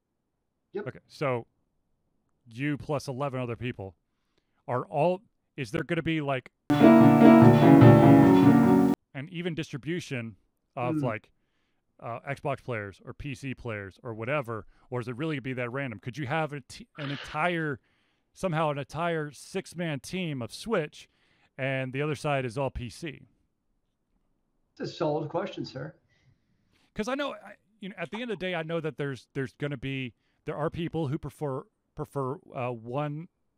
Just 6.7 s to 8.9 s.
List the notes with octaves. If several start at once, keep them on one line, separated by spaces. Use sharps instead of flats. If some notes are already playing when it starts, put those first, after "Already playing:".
Already playing: D3
A#3 E4
D3
A#3 E4
D2
C#3 E3
D2
C#3 E3
F#2
D3 A#3
F#2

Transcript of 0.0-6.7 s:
Yep. okay so you plus 11 other people are all is there going to be like